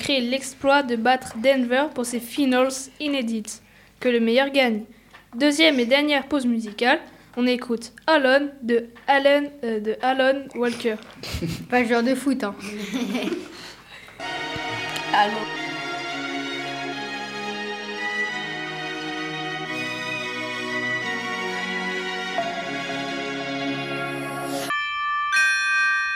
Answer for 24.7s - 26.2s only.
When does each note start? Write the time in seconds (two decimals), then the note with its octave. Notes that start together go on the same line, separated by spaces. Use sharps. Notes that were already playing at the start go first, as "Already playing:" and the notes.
Already playing: D6 A6 D7 G7
25.33 G6 A#6 D#7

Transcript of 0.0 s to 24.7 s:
créer l'exploit de battre Denver pour ses finals inédites. Que le meilleur gagne. Deuxième et dernière pause musicale, on écoute Alone de Alan, euh, de Alan Walker. Pas joueur de foot, hein.